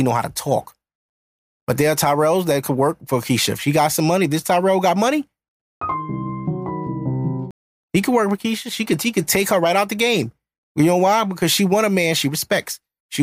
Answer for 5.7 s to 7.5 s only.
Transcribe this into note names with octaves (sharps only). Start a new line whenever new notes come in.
D#6
D#3 C6
C2
C3
F#3
D#3 B5
C2
C3
F#3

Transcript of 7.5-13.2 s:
He could work with Keisha. She could he could take her right out the game. You know why? Because she want a man she respects. She